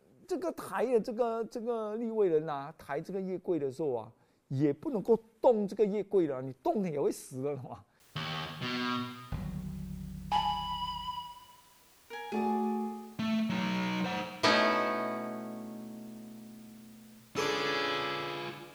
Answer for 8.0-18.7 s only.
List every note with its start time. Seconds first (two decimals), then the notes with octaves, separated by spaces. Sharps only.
8.16 D#2
8.62 B2
9.32 G1 D#2 F#3
10.32 G#5 A5 B5
12.10 A#4 G#5
12.32 A3 F#4 G#4 D5 A5
13.19 A3
13.50 F#3 D#4
14.05 C5 F#5
14.43 B2 A3 B3 C#4 D#4 E4
17.37 C#4 D4 F4 G#4 A4 B4 C6 D6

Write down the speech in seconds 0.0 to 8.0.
这个抬的这个这个立位人啊，抬这个夜柜的时候啊。也不能够动这个夜柜了，你动了也会死了嘛。